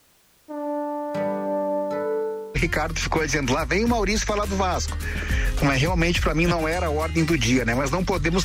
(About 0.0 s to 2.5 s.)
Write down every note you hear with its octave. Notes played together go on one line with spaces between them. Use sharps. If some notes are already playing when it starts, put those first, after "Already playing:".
D4
G3 B3
A4 B4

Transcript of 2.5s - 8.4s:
Ricardo ficou dizendo: lá vem o Maurício falar do Vasco. Mas realmente para mim não era a ordem do dia, né? Mas não podemos